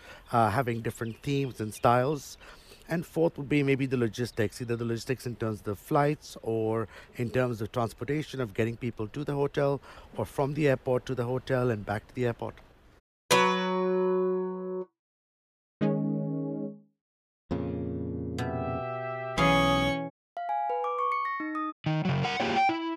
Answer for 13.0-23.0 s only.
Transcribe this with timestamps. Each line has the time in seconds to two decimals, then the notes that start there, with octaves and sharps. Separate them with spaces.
13.31 F#3 B4
15.81 D#3 G#3 C#4
17.51 F2 A#2 C#3
18.38 B2 G4 E5
19.38 B1 E3 C#4 G#4 F5 C#6 D#6
20.37 F5
20.49 G#5
20.70 B4
20.84 D6
20.99 C#6
21.12 C#7
21.25 A#6
21.40 D#4
21.55 D#6
21.86 D#3
22.05 C#3 F#3
22.23 A#4 F#5
22.40 A#3 F4 G4 G#4 C#5
22.56 G5
22.69 E4